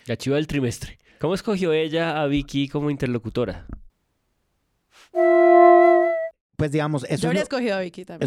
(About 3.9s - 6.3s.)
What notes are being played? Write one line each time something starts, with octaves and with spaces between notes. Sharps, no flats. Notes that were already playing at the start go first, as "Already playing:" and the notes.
F4 E5